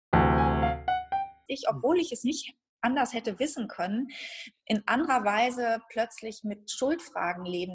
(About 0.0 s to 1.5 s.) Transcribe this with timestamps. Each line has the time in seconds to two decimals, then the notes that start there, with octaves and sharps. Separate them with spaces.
0.13 D2 C3 E3 A5
0.38 G#5
0.62 F5
0.88 F#5
1.12 G5